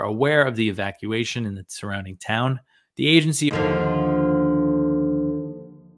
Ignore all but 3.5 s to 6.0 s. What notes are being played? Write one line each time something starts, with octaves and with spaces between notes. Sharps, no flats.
D#2 D3 F3